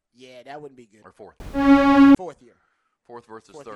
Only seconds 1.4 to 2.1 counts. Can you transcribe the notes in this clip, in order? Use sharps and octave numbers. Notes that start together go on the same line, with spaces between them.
C#4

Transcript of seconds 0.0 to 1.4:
Yeah, that wouldn't be good. Or fourth.